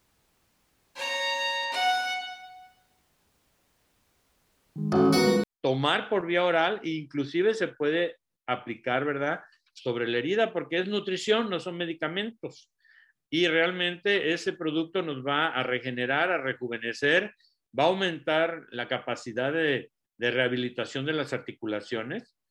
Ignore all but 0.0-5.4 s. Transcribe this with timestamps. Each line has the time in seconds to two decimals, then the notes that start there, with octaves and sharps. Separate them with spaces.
0.96 C#5 A#5
1.72 F#5
4.76 D#3 G#3
4.92 A1 F#4
5.13 B3 F#4 A#4 F#5
5.27 G3 G#3 F4